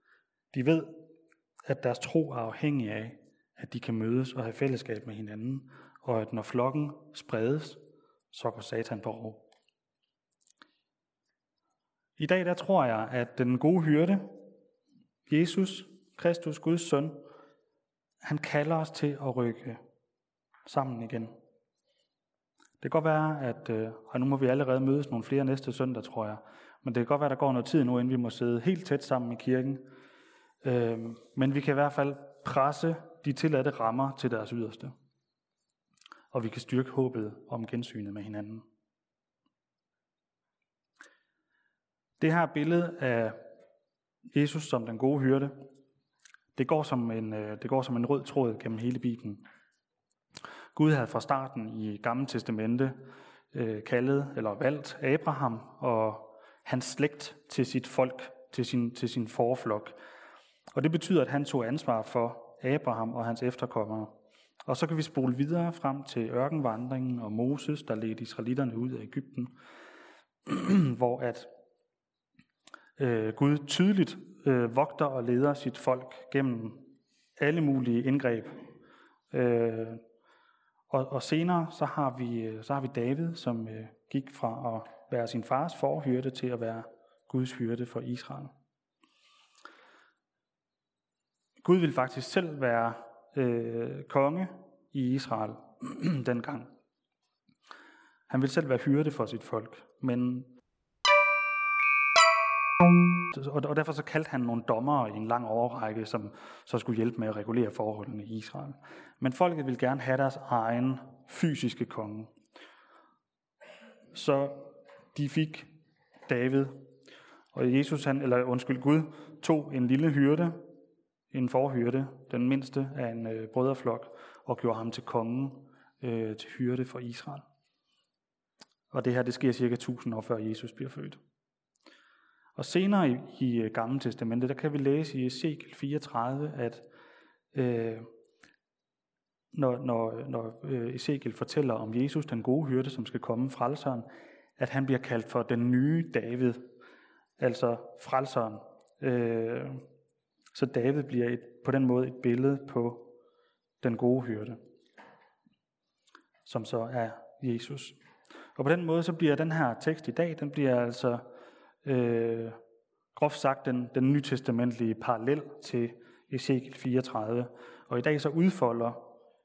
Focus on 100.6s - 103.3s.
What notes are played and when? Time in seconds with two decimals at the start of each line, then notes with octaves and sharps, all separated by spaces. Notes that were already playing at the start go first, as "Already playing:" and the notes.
101.05 D5 B5 D6 G6 D7
101.79 C#7 D#7
102.16 E5 B5 C#6 D7
102.80 F3